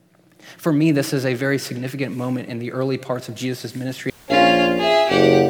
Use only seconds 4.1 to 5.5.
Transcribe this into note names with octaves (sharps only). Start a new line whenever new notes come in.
A#1 C#4 F4
G#4 E5
F#1 G4 F#5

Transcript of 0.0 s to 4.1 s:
For me, this is a very significant moment in the early parts of Jesus' ministry